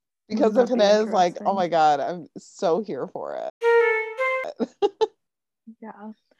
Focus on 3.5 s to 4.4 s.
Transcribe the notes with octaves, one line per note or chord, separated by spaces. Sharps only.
A#4
A4
C5